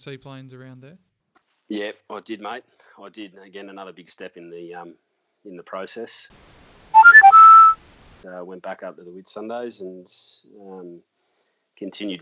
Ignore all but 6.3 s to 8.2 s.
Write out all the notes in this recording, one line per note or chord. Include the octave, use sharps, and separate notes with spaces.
A5
F6
A6
G5
E6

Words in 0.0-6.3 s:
seaplanes around there? Yeah, I did, mate. I did. Again, another big step in the um, in the process.